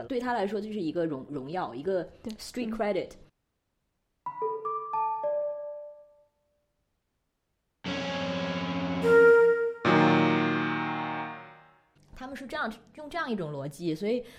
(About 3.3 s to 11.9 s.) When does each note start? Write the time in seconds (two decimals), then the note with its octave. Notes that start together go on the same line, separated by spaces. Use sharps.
4.26 B5
4.42 A4
4.65 D6
4.93 A5
5.24 D5
7.86 F2 C#4
9.02 A#4
9.85 A#2 D#3 F#3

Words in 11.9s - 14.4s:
他们是这样用这样一种逻辑，所以